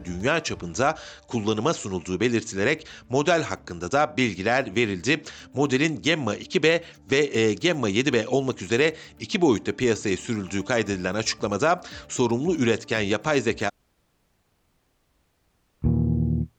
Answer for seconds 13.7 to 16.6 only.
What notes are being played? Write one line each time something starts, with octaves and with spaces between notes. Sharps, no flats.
D#2 A#2 E3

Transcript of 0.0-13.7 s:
dünya çapında kullanıma sunulduğu belirtilerek model hakkında da bilgiler verildi. Modelin Gemma 2B ve e, Gemma 7B olmak üzere iki boyutta piyasaya sürüldüğü kaydedilen açıklamada sorumlu üretken yapay zeka